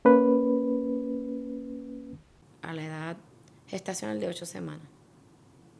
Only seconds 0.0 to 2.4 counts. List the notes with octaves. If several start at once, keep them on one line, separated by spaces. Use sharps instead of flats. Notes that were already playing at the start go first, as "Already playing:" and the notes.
A#3 C#4 B4